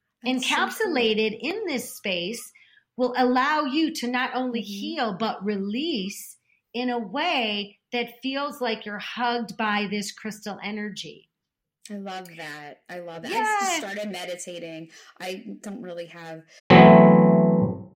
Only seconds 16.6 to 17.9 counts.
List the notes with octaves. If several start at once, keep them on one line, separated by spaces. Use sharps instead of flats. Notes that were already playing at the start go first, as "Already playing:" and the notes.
E3 F#3 A3 B3 C4